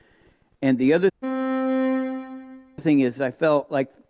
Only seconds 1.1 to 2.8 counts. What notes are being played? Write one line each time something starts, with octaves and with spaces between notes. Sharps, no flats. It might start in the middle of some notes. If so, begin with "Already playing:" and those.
C4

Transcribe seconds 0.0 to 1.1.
And the other